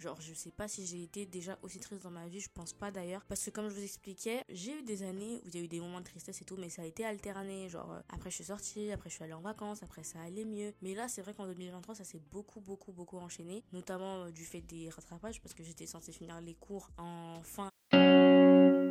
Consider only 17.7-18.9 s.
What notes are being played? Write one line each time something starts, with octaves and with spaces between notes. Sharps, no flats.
F#3 C#4